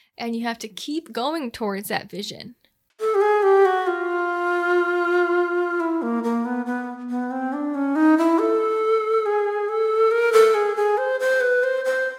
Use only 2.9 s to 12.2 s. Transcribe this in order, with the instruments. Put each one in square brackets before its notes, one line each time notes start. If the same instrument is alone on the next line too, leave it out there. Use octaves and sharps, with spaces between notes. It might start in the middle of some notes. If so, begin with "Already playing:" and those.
[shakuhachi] A4
G4
G#4
G4
F#4
F4
E4
A#3
A#3
B3
B3
B3
C4
D4
C#4
D#4
E4
A4
G#4
A4
A#4
A4
G#4
G#4
C5
C5
B4
C5
C5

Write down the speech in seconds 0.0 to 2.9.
and you have to keep going towards that vision,